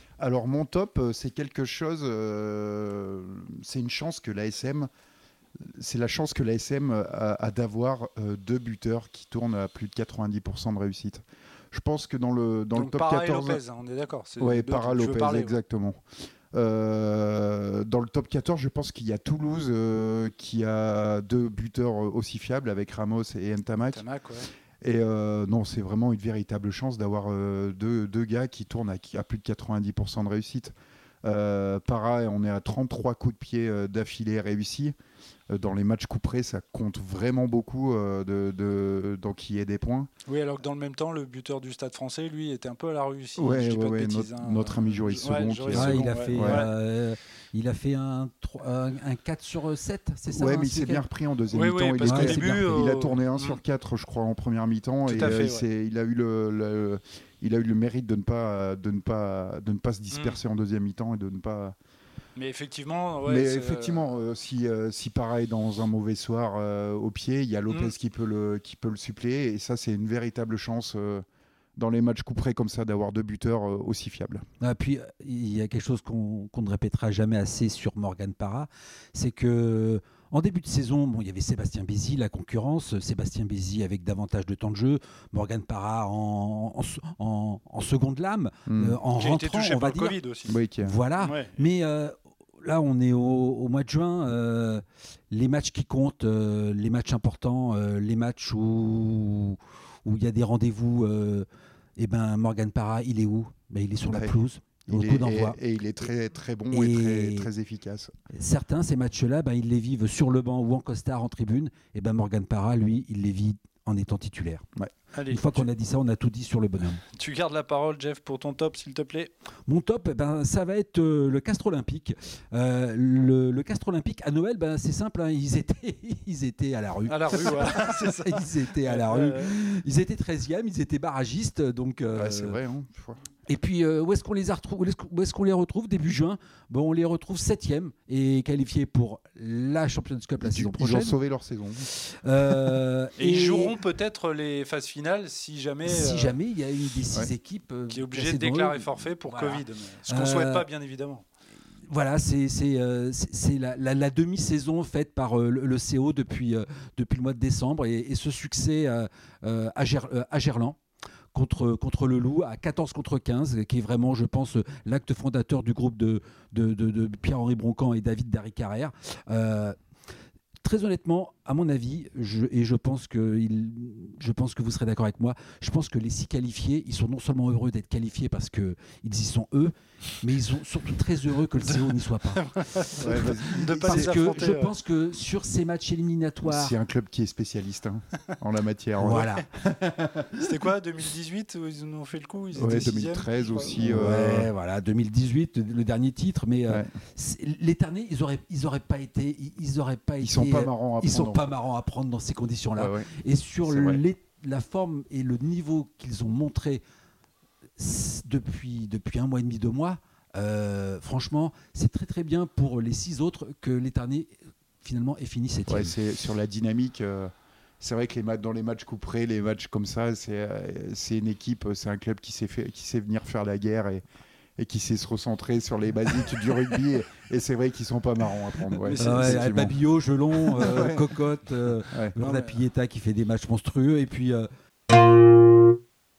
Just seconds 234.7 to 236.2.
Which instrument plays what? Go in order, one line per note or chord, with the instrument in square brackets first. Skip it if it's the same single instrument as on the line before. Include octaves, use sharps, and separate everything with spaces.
[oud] A#2 F4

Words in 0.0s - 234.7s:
Alors mon top, euh, c'est quelque chose, euh, c'est une chance que l'ASM, c'est la chance que l'ASM a, a d'avoir euh, deux buteurs qui tournent à plus de 90% de réussite. Je pense que dans le, dans donc le top Parra et 14... Lopez, hein, on est d'accord. deux Para Lopez, parler, ouais. exactement. Euh, dans le top 14, je pense qu'il y a Toulouse qui a deux buteurs aussi fiables avec Ramos et Ntamak. Tamac, ouais. Et euh, non, c'est vraiment une véritable chance d'avoir euh, deux, gars qui tournent à plus de 90% de réussite. Euh, Para, on est à 33 coups de pied euh, d'affilée réussis. Euh, dans les matchs couperés, ça compte vraiment beaucoup de, de, dans qui ait des points. Oui, alors que dans le même temps, le buteur du Stade français, lui, était un peu à la rue ici. Ouais, ouais, notre- hein. notre ami Joris Ouais, Second Joris qui a- Ouais, Second, il, a ouais. fait, ouais. euh, il a fait un, tro- un, un 4 sur 7, c'est ça ouais, hein, mais il s'est bien repris en deuxième Oui, mi-temps. oui, il, a- début, il tourné 1 mm. sur 4, je crois, en première mi-temps. Tout et à fait, euh, il, a eu le, le- il a eu le mérite de ne pas, de ne pas, de ne pas se Mm. disperser en deuxième mi-temps et de ne pas. Mais effectivement, ouais, mais c'est- effectivement, euh, si, euh, si pareil dans un mauvais soir euh, au pied, il y a Lopez Mm. qui, peut le, qui peut le suppléer. Et ça, c'est une véritable chance euh, dans les matchs couperés comme ça d'avoir deux buteurs euh, aussi fiables. Ah, puis il y a quelque chose qu'on qu'on ne répétera jamais assez sur Morgan Parra, c'est que en début de saison, bon, il y avait Sébastien Bézi, la concurrence, Sébastien Bézi avec davantage de temps de jeu, Morgan Parra en, en, en- en seconde lame, Mm. euh, en qui a été rentrant, touché on va par dire. Covid aussi. Oui, qui est- Voilà. Ouais. Mais euh, là, on est au, au mois de juin. euh, les matchs qui comptent, euh, les matchs importants, euh, les matchs où où il y a des rendez-vous. euh, et ben Morgan Parra, il est où? Ben, Il est sur la pelouse. Il et, et il est très, très bon et, Et- très, très efficace. Certains, ces matchs-là, ben, ils les vivent sur le banc ou en costard en tribune. Et ben Morgan Parra, lui, il les vit en étant titulaire. Allez, Une fois qu'on a dit ça, on a tout dit sur le bonhomme. tu gardes la parole, Jeff, pour ton top, s'il te plaît. Mon top, eh ben, ça va être euh, le Castre Olympique. Euh, le, le Castre Olympique, à Noël, ben, c'est simple, hein, ils, étaient, ils étaient à la rue. À la rue, ça. Ils étaient à la rue. Euh, Ils étaient 13e, ils étaient barragistes. Donc, euh, Ouais, c'est vrai. Hein, je crois. Et puis, euh, où est-ce qu'on les, a retrou- où est-ce qu'on- les retrouve début juin? Bon, On les retrouve 7e et qualifiés pour la Champions Cup la saison ils ont prochaine. sauvé leur saison. Euh, Et, ils joueront peut-être les phases finales si jamais. Si euh, jamais il y a une des six ouais. équipes Qui est obligé de déclarer forfait pour Voilà. Covid. Ce qu'on Euh, souhaite pas, bien évidemment. voilà, c'est euh, la, la, demi-saison faite par euh, le, CO depuis, depuis le mois de décembre et, ce succès à, à, Gerland. Contre, contre le Loup à 14 contre 15, qui est vraiment, je pense, l'acte fondateur du groupe de, de, de, Pierre-Henri Broncan et David Darry Carrère très honnêtement, à mon avis, et je pense, que je pense que vous serez d'accord avec moi, je pense que les six qualifiés, ils sont non seulement heureux d'être qualifiés parce qu'ils y sont eux, mais ils sont surtout très heureux que le CO n'y soit pas. parce que je pense que sur ces matchs éliminatoires... C'est un club qui est spécialiste hein, en la matière. Voilà. C'était quoi, 2018 où ils nous ont fait le coup ils ouais, 2013 aussi. Euh, ouais, voilà, 2018, le dernier titre, mais euh, les ils auraient, ils auraient pas été... Ils auraient pas ils sont pas marrants à Ils sont pas marrants à prendre dans ces conditions-là. Et sur la forme et le niveau qu'ils ont montré depuis, depuis un mois et demi, deux mois, euh, franchement, c'est très très bien pour les six autres que l'éternel finalement ait fini cette ouais, c'est sur la dynamique. Euh, c'est vrai que les matchs dans les matchs couperés, les matchs comme ça, c'est euh, une équipe, c'est un club qui sait fait, qui sait venir faire la guerre et, et qui sait se recentrer sur les basiques du rugby. Et, c'est vrai qu'ils sont pas marrants à prendre. Ouais, ah Babillot, Gelon, euh, Cocotte, euh, Pieta qui fait des matchs monstrueux. Et puis, euh,